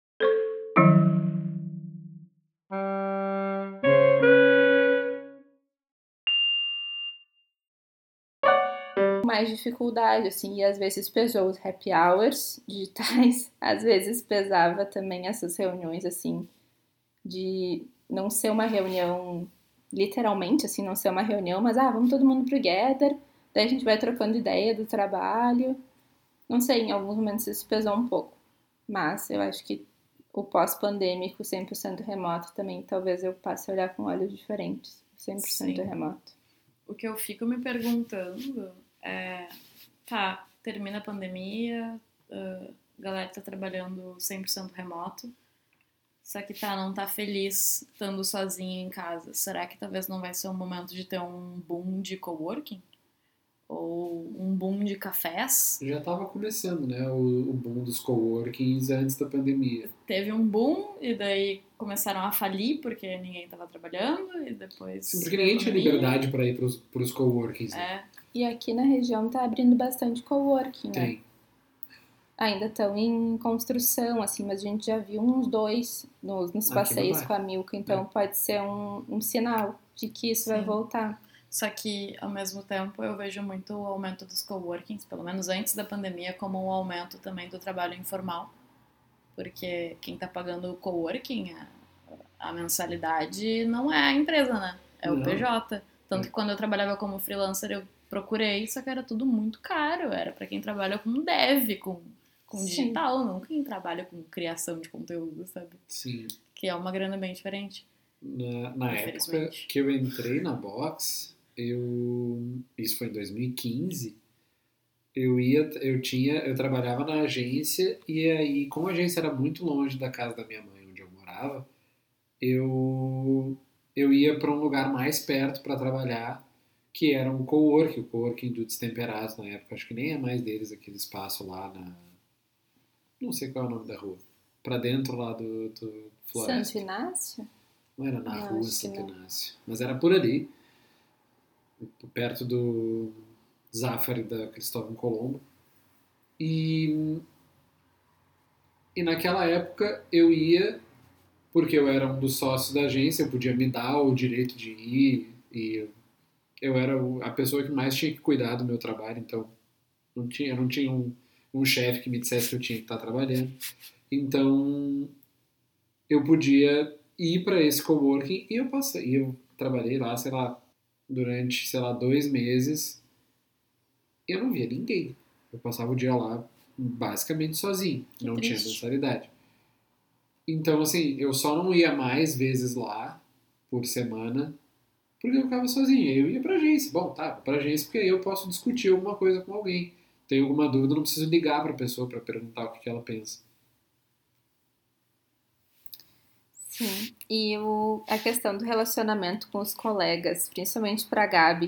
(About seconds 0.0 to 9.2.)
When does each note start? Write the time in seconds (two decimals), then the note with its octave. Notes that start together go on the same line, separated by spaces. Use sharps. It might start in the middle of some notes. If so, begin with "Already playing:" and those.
0.20 A4 C5 C#6
0.76 D#3 F3 F#3 C#4 E4
2.71 G3
3.84 C#3 C5 C#5
4.23 C#4 B4
6.27 F7
8.43 C#5 D5 F#5
8.97 G3